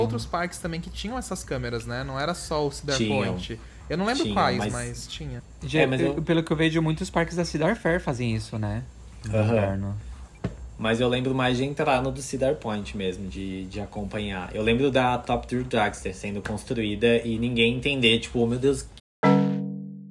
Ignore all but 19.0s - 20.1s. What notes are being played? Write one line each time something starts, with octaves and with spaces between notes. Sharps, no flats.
D3 G3 C#4 B4 F#5